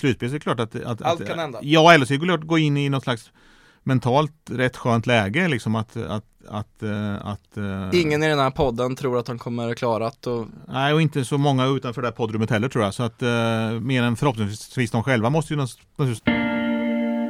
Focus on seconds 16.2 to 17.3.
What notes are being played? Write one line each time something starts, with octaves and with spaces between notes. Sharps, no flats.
A#3 D4